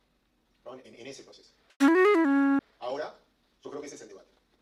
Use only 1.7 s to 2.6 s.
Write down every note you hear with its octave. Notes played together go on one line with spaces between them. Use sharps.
C#4
E4
F#4
G#4
E4
C#4